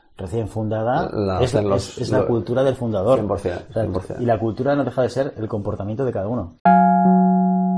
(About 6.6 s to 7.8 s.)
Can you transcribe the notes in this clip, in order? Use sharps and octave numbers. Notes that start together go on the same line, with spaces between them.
F#3 F5 G#5
F#3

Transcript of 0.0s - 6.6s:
recién fundada es, la cultura del fundador. 100%, Y la cultura no deja de ser el comportamiento de cada uno.